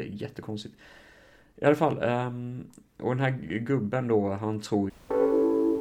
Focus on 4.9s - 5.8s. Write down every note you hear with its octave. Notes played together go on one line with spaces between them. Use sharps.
C#4 G4 A4 B4
E4